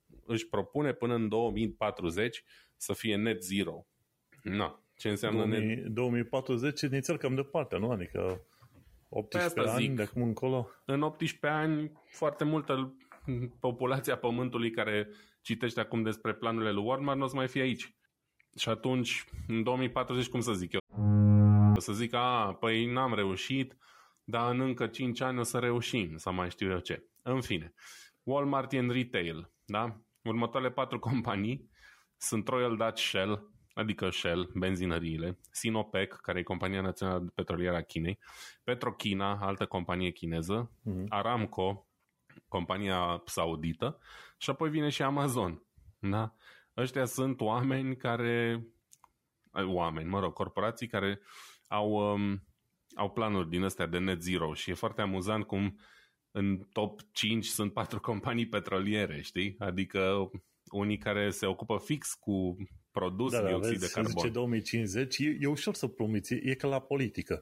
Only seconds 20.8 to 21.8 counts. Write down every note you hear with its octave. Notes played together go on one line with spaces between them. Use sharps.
G#2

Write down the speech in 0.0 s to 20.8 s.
își propune până în 2040 să fie net zero. Na, ce înseamnă 2000, net... 2040 inițial cam departe, nu? Adică 18 ani zic, de acum încolo? În 18 ani, foarte multă populația Pământului care citește acum despre planurile lui Walmart nu o să mai fie aici. Și atunci, în 2040, cum să zic eu?